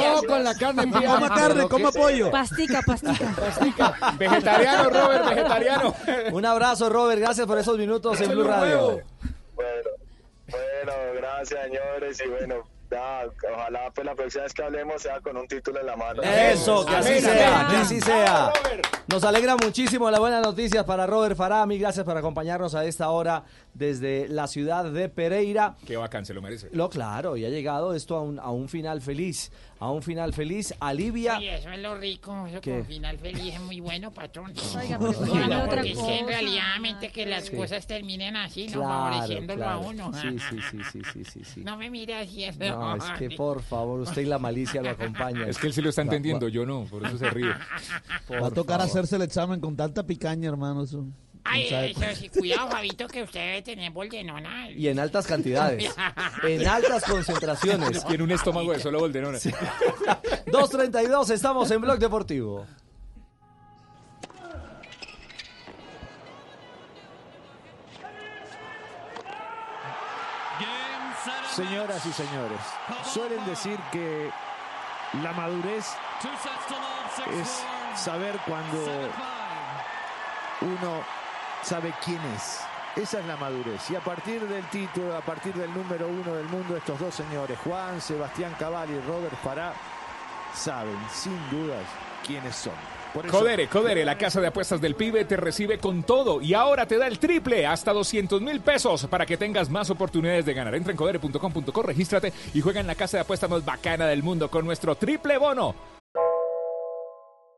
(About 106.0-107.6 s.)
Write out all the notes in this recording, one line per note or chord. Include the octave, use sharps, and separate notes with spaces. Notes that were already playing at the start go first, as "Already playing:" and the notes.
B4 C#5 E5 G#5 C6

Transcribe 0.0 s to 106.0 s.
oh, con la carne. Coma carne, coma pollo. Pastica, pastica. Vegetariano, Robert, vegetariano. Un abrazo, Robert. Gracias por esos minutos en Blue Radio. Bueno, bueno, gracias señores y bueno, ya, ojalá pues la próxima vez que hablemos sea con un título en la mano. Eso, que así Amén, sea, amén. que así sea. Nos alegra muchísimo las buenas noticias para Robert Farami. Gracias por acompañarnos a esta hora desde la ciudad de Pereira. Qué bacán, se lo merece. Lo claro, y ha llegado esto a un, a un final feliz. A un final feliz. Alivia. Oye, eso es lo rico, eso ¿Qué? con final feliz es muy bueno, patrón. Oiga, pero Oiga, otra porque es que en realidad que las Sí. cosas terminen así, ¿no? Claro, Favoreciéndolo claro. a uno. Sí, sí, sí, sí, sí, sí, sí. No me mire así. eso. No, es que por favor, usted y la malicia lo acompañan. Es que él sí lo está Va- entendiendo, va- yo no, por eso se ríe. por Va a tocar favor. hacerse el examen con tanta picaña, hermano. Eso. Ay, ¿Sabe? eso sí, cuidado, Fabito, que usted debe tener boldenona. Y en altas cantidades. En altas concentraciones. Tiene un estómago de solo boldenona. 2.32, estamos en Blog Deportivo. Señoras y señores, suelen decir que la madurez es saber cuando uno sabe quién es. Esa es la madurez. Y a partir del título, a partir del número uno del mundo, estos dos señores, Juan Sebastián Cabal y Robert Farah, saben sin dudas quiénes son. Por eso- Codere, Codere, la casa de apuestas del pibe te recibe con todo y ahora te da el triple, hasta 200 mil pesos para que tengas más oportunidades de ganar. Entra en codere.com.co, regístrate y juega en la casa de apuestas más bacana del mundo con nuestro triple bono.